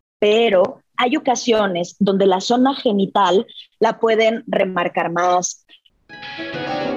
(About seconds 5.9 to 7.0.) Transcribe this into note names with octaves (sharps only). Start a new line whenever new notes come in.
G#5 B5
B3 C#4
E4 C#5
C#3 F3 B3 D#4 G#4
C4 D4 F#4 C#5 F5 A#5
B3 C#4 G4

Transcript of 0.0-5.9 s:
pero hay ocasiones donde la zona genital la pueden remarcar más,